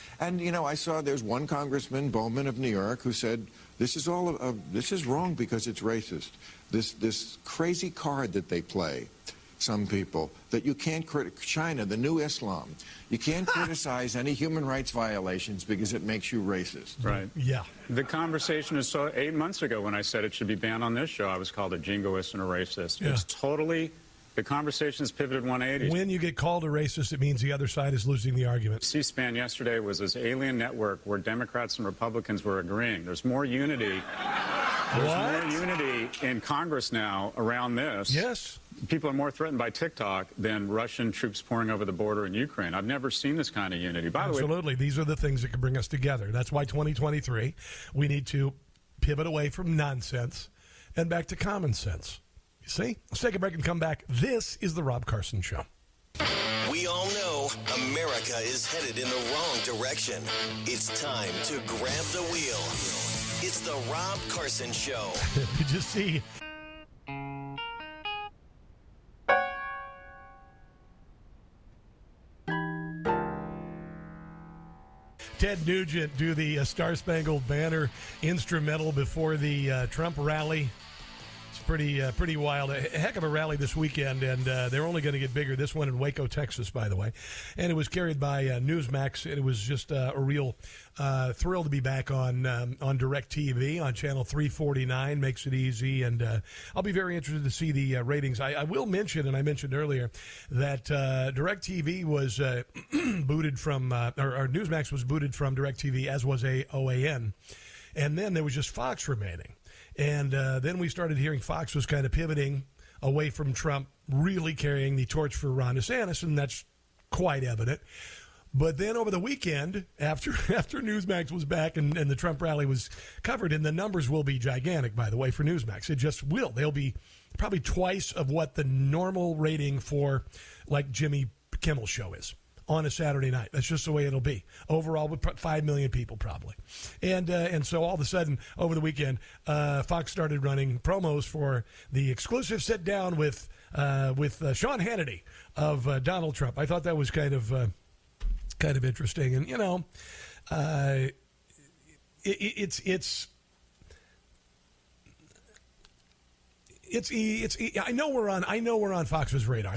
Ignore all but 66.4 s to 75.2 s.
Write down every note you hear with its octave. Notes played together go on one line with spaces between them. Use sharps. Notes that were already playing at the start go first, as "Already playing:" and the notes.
D#4
C#3
A#4
D#4
G#4
C#5 F#5 G5
E3 D#4 G4 B5 G#6
C#2 F4 G4 A#4 A5